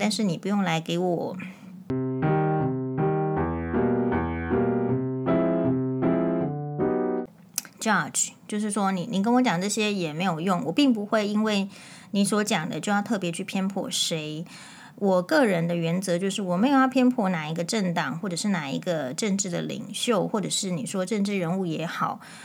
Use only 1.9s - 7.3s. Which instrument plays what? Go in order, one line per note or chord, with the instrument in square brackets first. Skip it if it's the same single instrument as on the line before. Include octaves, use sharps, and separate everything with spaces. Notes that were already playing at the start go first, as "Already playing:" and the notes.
Already playing: [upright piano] C3
D#3 G3
C3
D#3 G3
E2
B2 G3 A#3
E2
B2 G3 A#3
C3
F3 G#3 C4 E4
C3
F3 G#3 C4 E4
D3
F#3 B3 D#4 G4